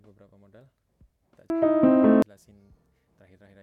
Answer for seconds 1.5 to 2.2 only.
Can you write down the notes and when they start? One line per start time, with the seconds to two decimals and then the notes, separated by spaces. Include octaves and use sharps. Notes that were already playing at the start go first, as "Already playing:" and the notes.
Already playing: E4
1.62 D#4
1.83 C4
2.04 A3